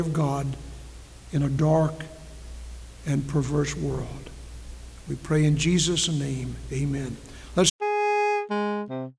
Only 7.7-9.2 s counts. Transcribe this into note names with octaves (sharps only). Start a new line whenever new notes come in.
G#4
G#3
C3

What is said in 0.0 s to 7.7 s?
of God in a dark and perverse world. We pray in Jesus' name, amen. Let's